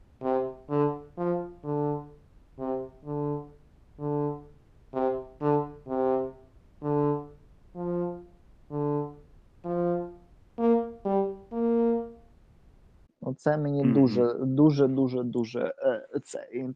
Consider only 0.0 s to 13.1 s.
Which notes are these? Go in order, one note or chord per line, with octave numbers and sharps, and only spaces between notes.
C3
D3
F3
D3
C3
D3
D3
C3
D3
C3
D3
F3
D3
F3
A#3
G3
A#3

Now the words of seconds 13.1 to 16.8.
Оце мені Мгм. дуже, дуже, дуже, дуже е, це,